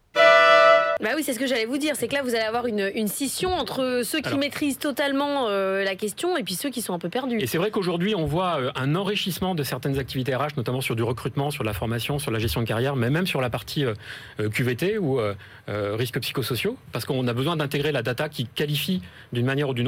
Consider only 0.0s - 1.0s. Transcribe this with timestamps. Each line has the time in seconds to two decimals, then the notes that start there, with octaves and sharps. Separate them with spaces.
0.17 B4 D5 E5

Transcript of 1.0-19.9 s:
Bah oui, c'est ce que j'allais vous dire. C'est que là, vous allez avoir une, une scission entre ceux qui maîtrisent totalement euh, la question et puis ceux qui sont un peu perdus. Et c'est vrai qu'aujourd'hui, on voit euh, un enrichissement de certaines activités RH, notamment sur du recrutement, sur la formation, sur la gestion de carrière, mais même sur la partie QVT ou risques psychosociaux, parce qu'on a besoin d'intégrer la data qui qualifie d'une manière ou d'une